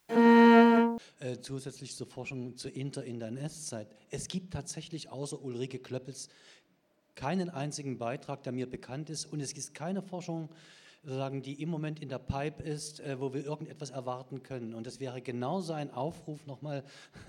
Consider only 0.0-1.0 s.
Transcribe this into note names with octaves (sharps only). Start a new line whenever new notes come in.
A#3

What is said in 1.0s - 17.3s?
äh, zusätzlich zur Forschung zur Inter- in der NS-Zeit. Es gibt tatsächlich außer Ulrike Klöppels keinen einzigen Beitrag, der mir bekannt ist und es ist keine Forschung sozusagen, die im Moment in der Pipe ist, äh, wo wir irgendetwas erwarten können. Und das wäre genauso ein Aufruf nochmal